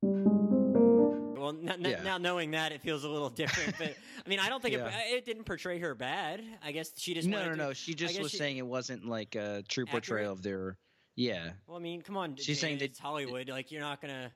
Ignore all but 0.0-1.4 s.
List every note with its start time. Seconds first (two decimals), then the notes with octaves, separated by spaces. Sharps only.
0.02 G3
0.25 G#3
0.51 C4
0.75 A#3
0.98 D4